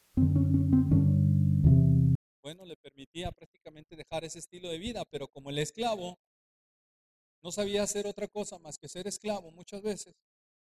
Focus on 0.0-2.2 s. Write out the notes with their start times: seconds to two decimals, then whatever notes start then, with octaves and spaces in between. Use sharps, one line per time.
0.17 F#2 C4
0.21 D3
0.36 C#4
0.54 C#4
0.73 C4
0.91 G2 D3 C#4
1.64 E2 C3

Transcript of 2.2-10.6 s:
bueno, le permitía prácticamente dejar ese estilo de vida, pero como el esclavo no sabía hacer otra cosa más que ser esclavo muchas veces,